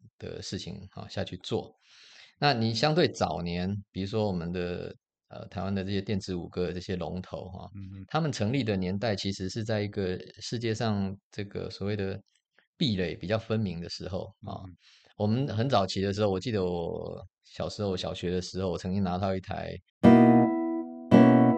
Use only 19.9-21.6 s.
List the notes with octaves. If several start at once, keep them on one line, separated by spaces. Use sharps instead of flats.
B2 A#3 D#4 E4
B2 A#3 C#4 E4